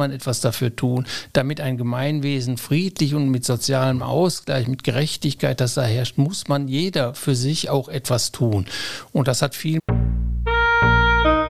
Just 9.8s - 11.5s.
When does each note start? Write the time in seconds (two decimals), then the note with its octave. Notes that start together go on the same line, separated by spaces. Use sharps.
9.89 A#1
10.47 A#4
10.82 A#1
11.24 D#4